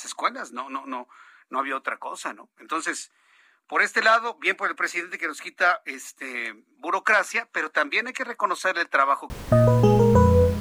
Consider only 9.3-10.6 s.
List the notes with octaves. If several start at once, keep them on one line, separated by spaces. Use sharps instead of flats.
A#2 D#5
B4
G#3 G#4
A#4
F2 B4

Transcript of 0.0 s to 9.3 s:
escuelas. No, no, no, no había otra cosa, ¿no? Entonces, por este lado, bien por el presidente que nos quita este burocracia, pero también hay que reconocer el trabajo